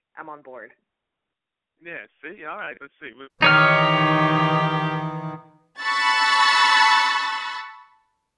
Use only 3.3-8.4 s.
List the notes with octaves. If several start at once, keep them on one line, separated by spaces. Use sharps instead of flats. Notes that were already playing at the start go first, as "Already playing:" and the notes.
D#3 E3 D#4 G4 C#5 F6
A5 B5 C#6 E6 F#6 A6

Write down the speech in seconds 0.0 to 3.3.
I'm on board. Yeah. See. All right. Let's see.